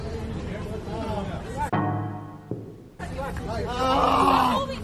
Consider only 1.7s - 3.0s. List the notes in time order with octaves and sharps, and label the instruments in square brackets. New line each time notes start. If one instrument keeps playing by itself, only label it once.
[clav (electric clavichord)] G#2 D3 D#3 F#3 E4 D#5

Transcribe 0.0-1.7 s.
Stop